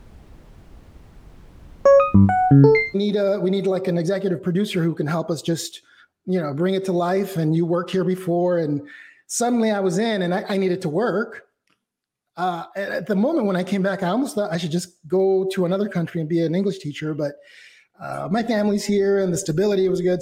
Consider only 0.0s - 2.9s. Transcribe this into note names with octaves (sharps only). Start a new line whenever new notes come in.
C#5
D#6
G2
F#5
C#3
A4
C7